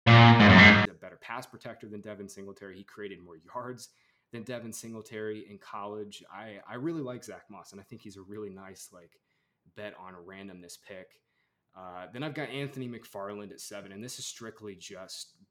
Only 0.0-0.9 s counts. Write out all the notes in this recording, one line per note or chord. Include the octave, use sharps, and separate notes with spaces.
A#2
G#2
F#2
G#2